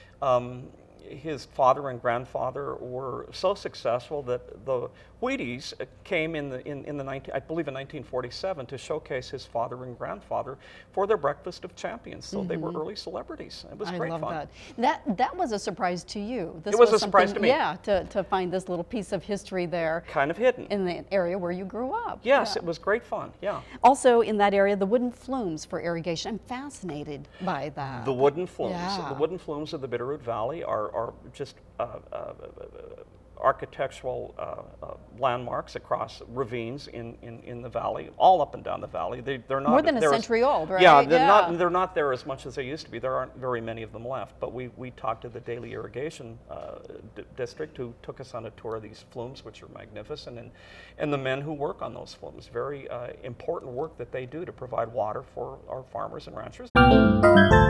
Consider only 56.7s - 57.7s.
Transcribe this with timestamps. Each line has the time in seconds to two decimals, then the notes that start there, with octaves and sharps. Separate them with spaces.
56.75 C2 A#2 B3 G5 D6 F6
56.91 A3 C4 E4
57.05 G2
57.23 F4 D#5 F5 B5
57.35 G2 E5 G6 G#6
57.49 A1 D2 A4 C5 A5 A6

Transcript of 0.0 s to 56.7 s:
Um, his father and grandfather were so successful that the Wheaties came in the in, in the 19, I believe in 1947 to showcase his father and grandfather for their breakfast of champions. So they were early celebrities. It was Mm-hmm. I great love fun. that. That that was a surprise to you. This It was a surprise to me. Yeah, to, to find this little piece of history there Kind of hidden. in the area where you grew up. yes, Yeah. it was great fun. Yeah. Also in that area, the wooden flumes for irrigation. I'm fascinated by that. The wooden flumes. Yeah. The wooden flumes of the Bitterroot Valley are, are just uh, uh, architectural uh, uh, landmarks across ravines in, in, in the valley, all up and down the valley. They, they're not More than a they're as- century old, right? Yeah, they're Yeah. not they're not there as much as they used to be. There aren't very many of them left. But we, we talked to the Daly Irrigation uh, District, who took us on a tour of these flumes, which are magnificent, and and the men who work on those flumes. Very uh, important work that they do to provide water for our farmers and ranchers.